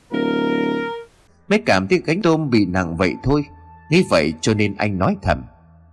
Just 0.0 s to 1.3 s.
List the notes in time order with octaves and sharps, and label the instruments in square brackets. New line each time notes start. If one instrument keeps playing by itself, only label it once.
[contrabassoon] D1 [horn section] A#4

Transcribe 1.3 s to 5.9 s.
Mới cảm thấy gánh tôm bị nặng vậy thôi. Nghĩ vậy cho nên anh nói thầm,